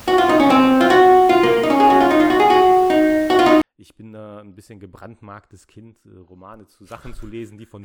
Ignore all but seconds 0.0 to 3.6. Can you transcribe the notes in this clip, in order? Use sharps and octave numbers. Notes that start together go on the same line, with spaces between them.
F#4
F4
D#4
C#4
C4
F4
F#4
F4
A#3
D#4
C#4
G#4
F#4
F4
D#4
F4
F#4
G#4
F#4
D#4
F#4
F4
D#4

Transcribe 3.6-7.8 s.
Ich bin da ein bisschen gebrandmarktes Kind, äh, Romane zu Sachen zu lesen, die von